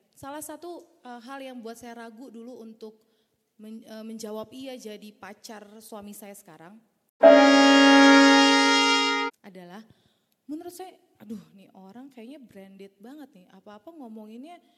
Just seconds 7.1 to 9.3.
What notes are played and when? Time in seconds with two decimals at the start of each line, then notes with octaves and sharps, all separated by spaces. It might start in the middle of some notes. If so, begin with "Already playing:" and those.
7.23 C#4 D4 G#4 A#4 D5 E5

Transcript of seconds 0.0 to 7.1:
Salah satu uh, hal yang buat saya ragu dulu untuk men, uh, menjawab iya jadi pacar suami saya sekarang